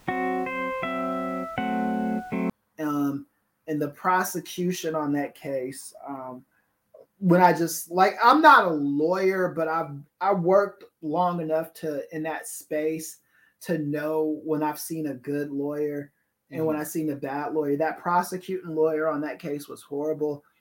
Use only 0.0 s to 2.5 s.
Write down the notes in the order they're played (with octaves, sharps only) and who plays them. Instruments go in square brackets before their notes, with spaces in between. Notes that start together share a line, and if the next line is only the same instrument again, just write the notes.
[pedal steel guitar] F#3 C4 F#4
C5
F#3 C4 E5
F#3 A3 C4 F#5
F#3 A3 C4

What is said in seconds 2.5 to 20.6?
Um, and the prosecution on that case, um, when I just like, I'm not a lawyer, but I've I worked long enough to in that space to know when I've seen a good lawyer and mm-hmm. when I've seen a bad lawyer. That prosecuting lawyer on that case was horrible.